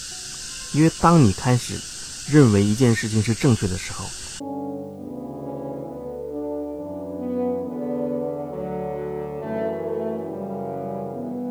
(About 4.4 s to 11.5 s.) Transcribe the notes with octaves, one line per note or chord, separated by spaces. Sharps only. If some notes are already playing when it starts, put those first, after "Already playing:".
Already playing: G2 D3 C#4
D2 C#3 E3 B3
C#4
D2 D3 B3
D4
F#2 E3 D4
B3
E2 D3 B3
D2 D3 F#3
F#3
F#2 E3 A3
A3
F#2 C#3 E3 G3
G3
G2 E3 B3